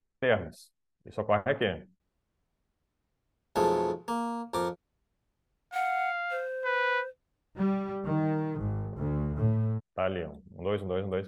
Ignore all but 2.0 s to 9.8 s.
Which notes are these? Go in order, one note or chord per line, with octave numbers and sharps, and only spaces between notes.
B1 F2 G#3 A3
A#3
F2 A#4 D6
F5 F#5
C5
B4
G3
D#3
G#1
D2
A2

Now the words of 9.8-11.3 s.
Tá ali, um, dois, um, dois, um, dois.